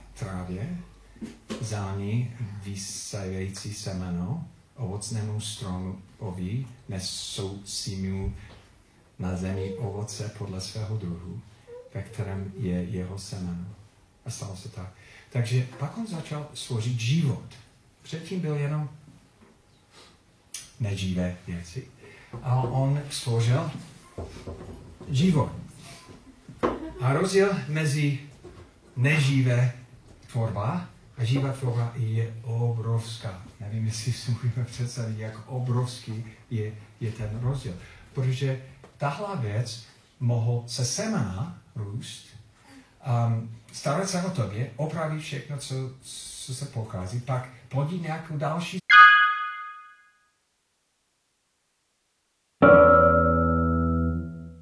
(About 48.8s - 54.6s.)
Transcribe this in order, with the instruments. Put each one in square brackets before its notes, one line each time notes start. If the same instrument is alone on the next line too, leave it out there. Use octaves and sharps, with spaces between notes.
[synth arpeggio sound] D#6 F#6 G#6 C7
[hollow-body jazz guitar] E2 C#4 D5 [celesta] E6 F6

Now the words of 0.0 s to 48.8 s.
trávě, za ní vysajající semeno, ovocnému stromu oví, nesoucímu na zemi ovoce podle svého druhu, ve kterém je jeho semeno. A stalo se tak. Takže pak on začal složit život. Předtím byl jenom neživé věci. A on složil život. A rozdíl mezi neživé tvorba a živá tvorba je obrovská. Nevím, jestli si můžeme představit, jak obrovský je, je ten rozdíl. Protože tahle věc mohl se semena růst, um, starat se o tobě, opravit všechno, co, co se pokází, pak plodí nějakou další